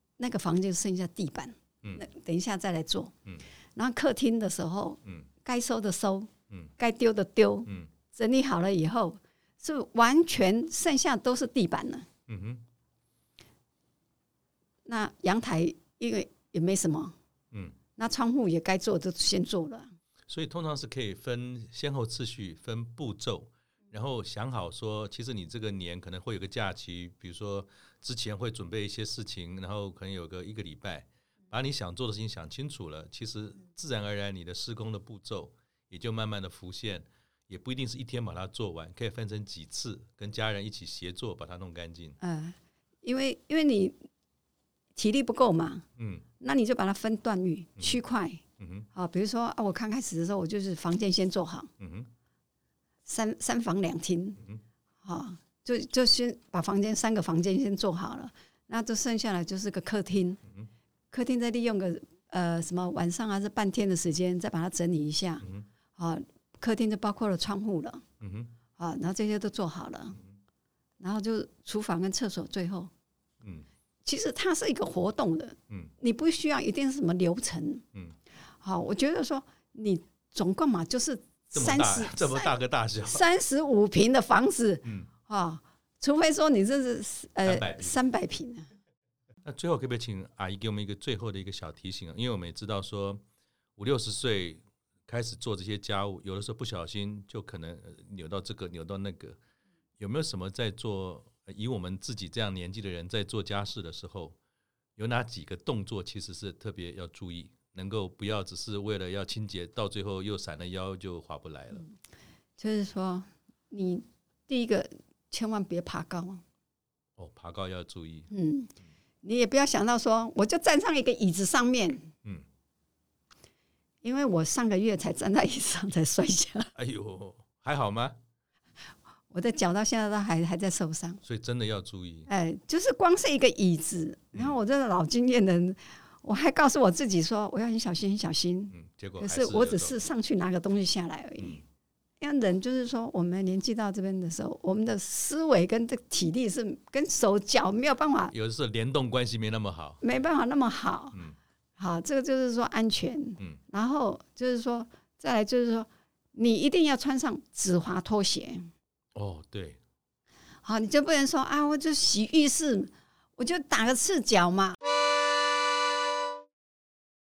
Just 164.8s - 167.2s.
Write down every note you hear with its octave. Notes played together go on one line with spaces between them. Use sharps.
D4 B4 D5